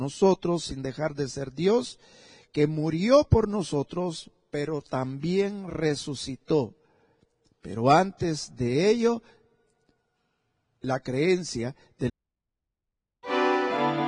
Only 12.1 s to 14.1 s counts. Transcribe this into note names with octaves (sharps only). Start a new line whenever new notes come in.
C4 D4 F#4 G4 B4 D5
D3 B3 D4 E4 F5